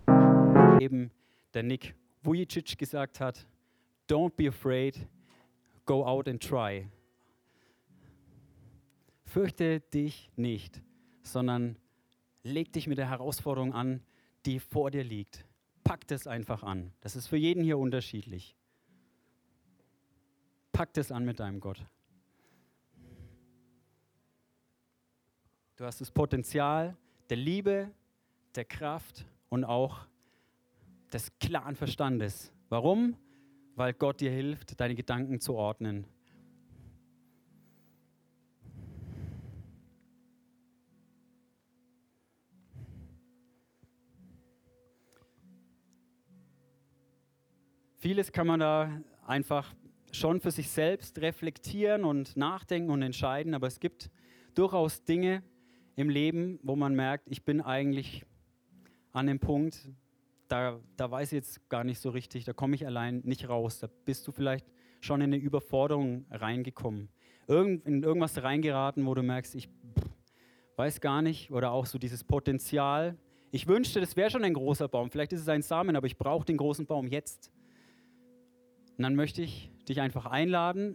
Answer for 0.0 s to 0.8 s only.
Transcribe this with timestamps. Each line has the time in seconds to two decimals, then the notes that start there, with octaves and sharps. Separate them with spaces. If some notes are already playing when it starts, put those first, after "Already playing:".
0.08 C3 D#3 G3 C4
0.55 C#3 F3 A3 C#4 F#4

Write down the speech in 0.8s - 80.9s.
eben der Nick Vujicic gesagt hat, don't be afraid, go out and try. Fürchte dich nicht, sondern leg dich mit der Herausforderung an, die vor dir liegt. Pack das einfach an. Das ist für jeden hier unterschiedlich. Pack das an mit deinem Gott. Du hast das Potenzial der Liebe, der Kraft und auch des klaren Verstandes. Warum? Weil Gott dir hilft, deine Gedanken zu ordnen Vieles kann man da einfach schon für sich selbst reflektieren und nachdenken und entscheiden, aber es gibt durchaus Dinge im Leben, wo man merkt, ich bin eigentlich an dem Punkt, da, da weiß ich jetzt gar nicht so richtig, da komme ich allein nicht raus. Da bist du vielleicht schon in eine Überforderung reingekommen. Irgend, in irgendwas reingeraten, wo du merkst, ich weiß gar nicht, oder auch so dieses Potenzial. Ich wünschte, das wäre schon ein großer Baum. Vielleicht ist es ein Samen, aber ich brauche den großen Baum jetzt. Und dann möchte ich dich einfach einladen,